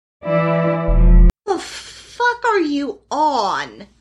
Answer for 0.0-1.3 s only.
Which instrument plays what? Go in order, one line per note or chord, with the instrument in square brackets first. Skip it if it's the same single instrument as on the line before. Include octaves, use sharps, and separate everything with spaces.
[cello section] E3 E4 D5
[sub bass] E1 [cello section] F3